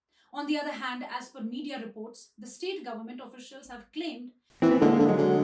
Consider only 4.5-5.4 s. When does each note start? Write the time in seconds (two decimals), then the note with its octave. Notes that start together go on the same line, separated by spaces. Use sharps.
4.62 E3 C4
4.71 B3
4.82 D3 G#3 A#3
5.00 D3
5.08 F#3 G#3
5.19 D3